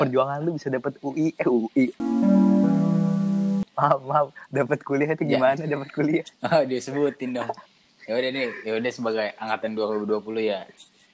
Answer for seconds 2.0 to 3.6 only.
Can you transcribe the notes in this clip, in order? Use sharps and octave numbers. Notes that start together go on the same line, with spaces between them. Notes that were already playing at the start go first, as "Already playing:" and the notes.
Already playing: A#3 C#4 E4
G3
E3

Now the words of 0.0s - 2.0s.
perjuangan lu bisa dapat UI eh UI.